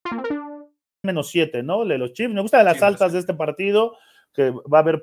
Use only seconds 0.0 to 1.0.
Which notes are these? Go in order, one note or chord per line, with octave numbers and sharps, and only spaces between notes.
F4
A#3
C4
A#4
D4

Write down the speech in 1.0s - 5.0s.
menos 7, ¿no? De los Chiefs. Me gustan las altas de este partido, que va a haber